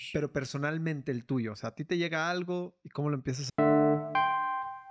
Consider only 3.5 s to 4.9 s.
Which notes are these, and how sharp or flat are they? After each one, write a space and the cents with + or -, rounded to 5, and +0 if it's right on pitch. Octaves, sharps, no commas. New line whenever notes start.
D3 +20 A3 +0 E5 +0
G5 +0 C6 +0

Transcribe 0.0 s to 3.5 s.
Pero personalmente el tuyo, o sea, a ti te llega algo y cómo lo empiezas